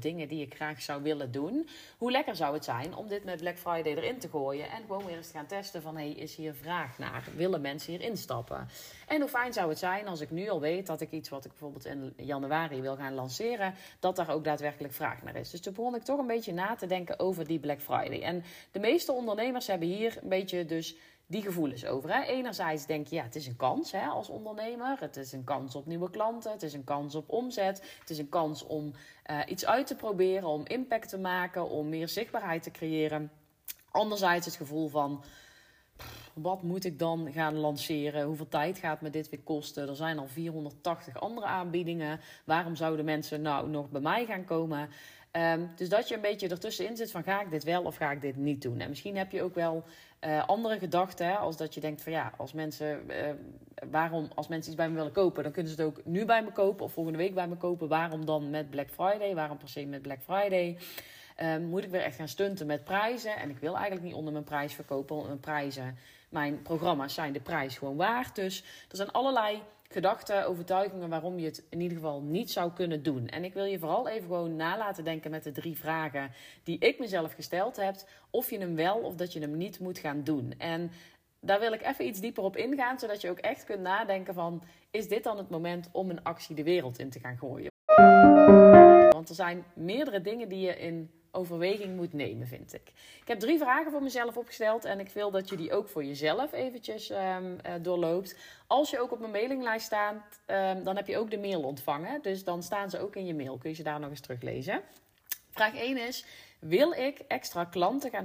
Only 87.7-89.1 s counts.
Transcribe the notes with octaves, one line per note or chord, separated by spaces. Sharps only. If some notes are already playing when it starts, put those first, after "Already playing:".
D#5
G3 F5
D4
D#5
G3
F4